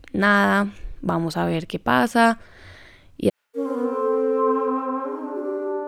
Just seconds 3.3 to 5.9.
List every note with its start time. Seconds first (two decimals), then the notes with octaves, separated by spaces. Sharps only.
3.55 C#4 A#4
3.65 C4
3.74 B3
3.84 C4
3.92 A4
5.05 D4 G#4
5.14 D#4
5.24 D4
5.35 F#4
5.43 G4